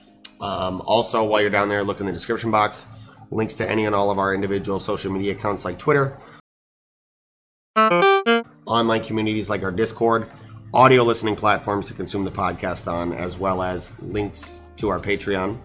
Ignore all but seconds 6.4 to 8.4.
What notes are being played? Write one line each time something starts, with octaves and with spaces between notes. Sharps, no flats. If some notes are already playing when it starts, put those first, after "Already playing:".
A3
F3
G4
A#3